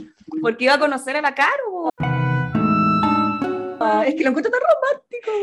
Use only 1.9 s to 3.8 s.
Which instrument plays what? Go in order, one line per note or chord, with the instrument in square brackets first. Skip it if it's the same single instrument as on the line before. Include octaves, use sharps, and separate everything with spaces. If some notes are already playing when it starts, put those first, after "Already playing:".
[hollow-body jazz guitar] E2 F#5 [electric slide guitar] C3 D#3 [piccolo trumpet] B4
[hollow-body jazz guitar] E2 A3 D#4 [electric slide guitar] A2 G#3 F#4 [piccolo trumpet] E6
[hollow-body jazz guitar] D4 D#4 A5
C#4 F#4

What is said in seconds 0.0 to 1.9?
Porque iba a conocer a la Caro.